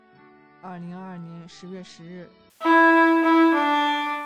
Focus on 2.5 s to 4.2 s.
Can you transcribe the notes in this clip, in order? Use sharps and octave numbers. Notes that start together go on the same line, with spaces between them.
E4
E4
D4